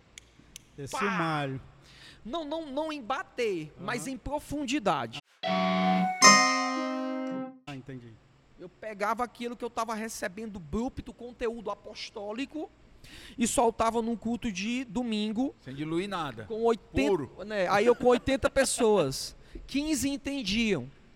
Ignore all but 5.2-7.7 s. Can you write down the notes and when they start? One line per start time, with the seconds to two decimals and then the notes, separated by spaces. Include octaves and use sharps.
5.44 F#3 E5 F#5
6.22 C4 D#5 C6
6.76 D#4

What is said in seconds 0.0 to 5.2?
Esse malho. Não, não, não em bater, mas em profundidade.